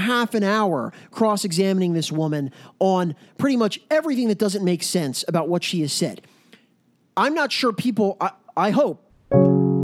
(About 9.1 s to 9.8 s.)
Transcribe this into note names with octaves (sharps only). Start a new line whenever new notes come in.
C#3 F#3 C#5